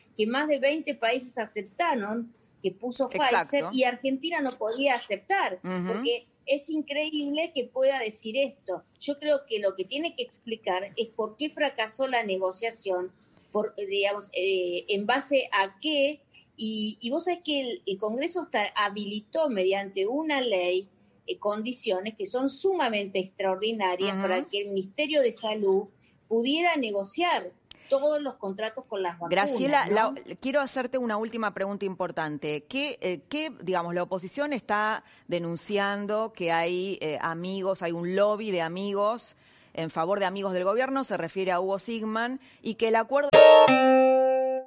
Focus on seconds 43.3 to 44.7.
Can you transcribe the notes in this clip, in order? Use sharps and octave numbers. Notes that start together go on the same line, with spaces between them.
D#4 A4 A#4 C#5
C4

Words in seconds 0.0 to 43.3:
que más de 20 países aceptaron que puso Pfizer y Argentina no podía aceptar, porque es increíble que pueda decir esto. Yo creo que lo que tiene que explicar es por qué fracasó la negociación, por, digamos, eh, en base a qué y, vos sabés que el, Congreso habilitó mediante una ley eh, condiciones que son sumamente extraordinarias para que el Ministerio de Salud pudiera negociar todos los contratos con las vacunas. Graciela, quiero hacerte una última pregunta importante. ¿Qué, eh, digamos, la oposición está denunciando que hay eh, amigos, hay un lobby de amigos en favor de amigos del gobierno, se refiere a Hugo Sigman, y que el acuerdo